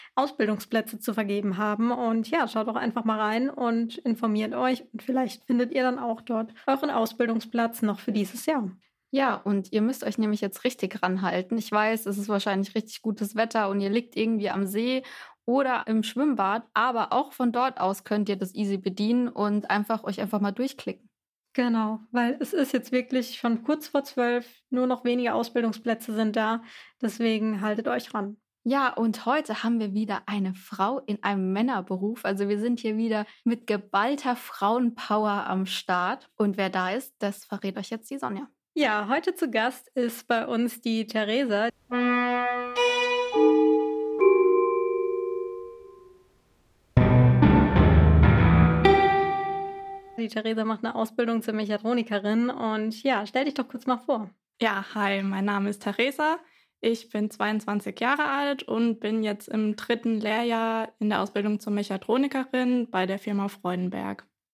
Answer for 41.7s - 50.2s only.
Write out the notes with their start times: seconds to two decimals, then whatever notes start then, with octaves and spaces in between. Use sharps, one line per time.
41.92 B3
42.76 B4
43.32 D#4 A4 G#5
44.19 F#4 G4 A#4 C6 D7
46.97 B2 G3
47.42 C#2 G3 A3 D4
47.76 D#2 G#2 C3 F3
48.22 D2 G2 A#2 G3
48.37 D2 E3
48.85 G4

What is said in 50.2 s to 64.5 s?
Die Theresa macht eine Ausbildung zur Mechatronikerin. Und ja, stell dich doch kurz mal vor. Ja, hi, mein Name ist Theresa. Ich bin 22 Jahre alt und bin jetzt im dritten Lehrjahr in der Ausbildung zur Mechatronikerin bei der Firma Freudenberg.